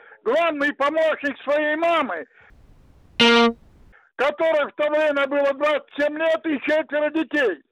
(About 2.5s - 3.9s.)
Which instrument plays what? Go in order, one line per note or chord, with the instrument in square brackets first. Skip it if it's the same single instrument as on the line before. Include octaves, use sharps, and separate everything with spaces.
[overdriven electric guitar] A#3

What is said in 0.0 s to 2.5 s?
главный помощник своей мамы,